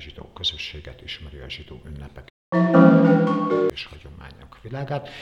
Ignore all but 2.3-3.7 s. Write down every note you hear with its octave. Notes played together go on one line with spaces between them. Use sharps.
F3 E4 E5
E3 F3 G#3 A#3 C#4 C5
D4 B4 G5
C#6
F#4 A#4 D5